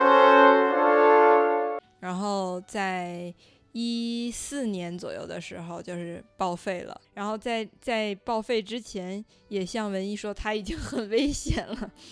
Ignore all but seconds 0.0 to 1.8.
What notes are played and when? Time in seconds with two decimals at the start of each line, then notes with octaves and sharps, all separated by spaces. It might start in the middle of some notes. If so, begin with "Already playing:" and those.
Already playing: C#4 F#4 A4 C5
0.68 D4 F4 A4 C#5 F5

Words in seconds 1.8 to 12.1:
然后在。一四年左右的时候，就是报废了。然后在在报废之前，也像文一说，它已经很危险了，